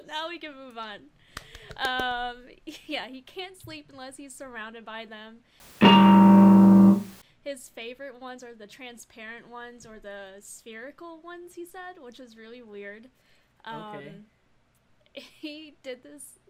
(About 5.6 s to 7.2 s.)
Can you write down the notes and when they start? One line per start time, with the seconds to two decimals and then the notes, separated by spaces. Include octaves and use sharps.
5.82 A2 G3 G4 A#5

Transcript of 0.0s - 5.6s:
now we can move on. Um, yeah, he can't sleep unless he's surrounded by them.